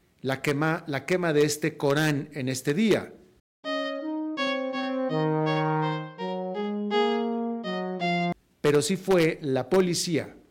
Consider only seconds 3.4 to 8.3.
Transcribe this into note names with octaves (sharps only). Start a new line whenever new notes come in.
C#4 D#5
D#4
C4 C#5
C4 C#5
D#3 D#5
C#5
C5
F#3 A#4
G#3 G#4
A#3 G#4
F#3 D#5
F3 F5